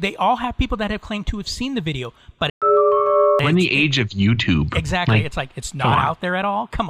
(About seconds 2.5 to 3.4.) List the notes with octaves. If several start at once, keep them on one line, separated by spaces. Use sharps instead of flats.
G#4 D5 E6
D6
C#6
G#4 D5 C#6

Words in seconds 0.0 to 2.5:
they all have people that have claimed to have seen the video but